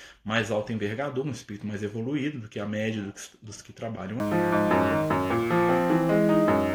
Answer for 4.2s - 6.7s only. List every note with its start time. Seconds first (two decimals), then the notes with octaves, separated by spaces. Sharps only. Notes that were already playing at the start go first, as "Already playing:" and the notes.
Already playing: G#2
4.32 F3
4.52 G#2
4.71 F#2
4.90 D#3
5.10 F#2
5.30 A#2
5.50 F3
5.69 C4
5.90 E3
6.09 G#3
6.29 D#4
6.48 F#2